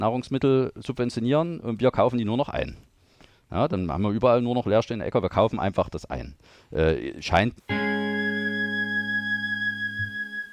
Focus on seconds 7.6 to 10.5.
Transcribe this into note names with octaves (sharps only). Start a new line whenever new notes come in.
G#2 G#3 C#4 G#4 G#6